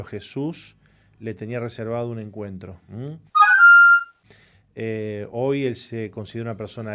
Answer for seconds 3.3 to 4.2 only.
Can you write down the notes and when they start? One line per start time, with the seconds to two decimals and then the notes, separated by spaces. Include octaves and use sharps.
3.35 D#6
3.41 G#5
3.47 F#6
3.52 G6
3.58 F6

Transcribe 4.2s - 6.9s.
Eh, hoy él se considera una persona